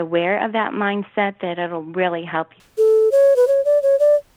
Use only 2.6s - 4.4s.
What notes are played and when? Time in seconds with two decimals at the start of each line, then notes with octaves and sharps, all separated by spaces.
2.78 A4
3.12 C#5
3.36 B4
3.48 C#5
3.65 D5
3.83 C#5
3.99 D5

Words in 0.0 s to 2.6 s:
aware of that mindset that it'll really help